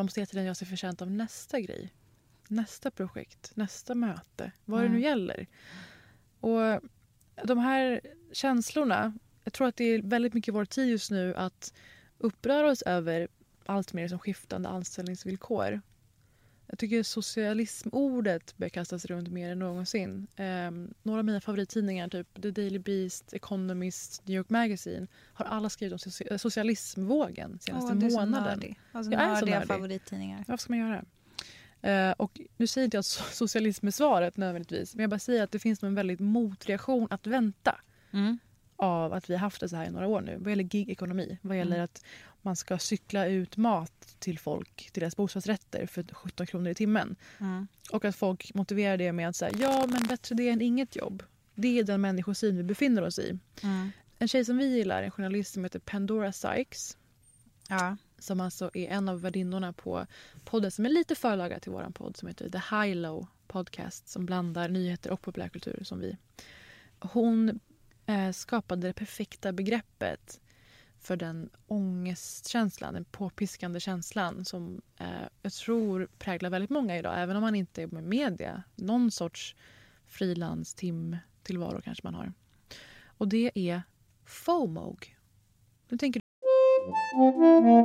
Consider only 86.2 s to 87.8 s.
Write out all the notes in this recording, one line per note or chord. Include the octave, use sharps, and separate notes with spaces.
C5
F#2
A5
C4
E4
A#3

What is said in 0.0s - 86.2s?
man måste hela tiden göra sig förtjänt av nästa grej. Nästa projekt, nästa möte. Vad Mm. det nu gäller. Och de här känslorna. Jag tror att det är väldigt mycket vår tid just nu att uppröra oss över allt mer som skiftande anställningsvillkor. Jag tycker socialismordet börjar kastas runt mer än någonsin. Um, några av mina favorittidningar, typ The Daily Beast, Economist, New York Magazine har alla skrivit om soci- socialismvågen senaste Åh, du är så månaden. nördig. Alltså, jag är så nördig. favorittidningar. Vad ska man göra? Eh, och nu säger inte jag att so- socialism är svaret nödvändigtvis. Men jag bara säger att det finns en väldigt motreaktion att vänta. Mm. Av att vi har haft det så här i några år nu. Vad gäller gig-ekonomi. Vad gäller Mm. att man ska cykla ut mat till folk, till deras bostadsrätter för 17 kronor i timmen. Mm. Och att folk motiverar det med att säga ja men bättre det än inget jobb. Det är den människosyn vi befinner oss i. Mm. En tjej som vi gillar, en journalist som heter Pandora Sykes. Ja. Som alltså är en av värdinnorna på podden som är lite förlaga till vår podd som heter The High Low Podcast som blandar nyheter och populärkultur som vi. Hon eh, skapade det perfekta begreppet för den ångestkänslan, den påpiskande känslan som eh, jag tror präglar väldigt många idag, även om man inte är med media. Någon sorts frilans tillvaro kanske man har. Och det är FOMOG. Nu tänker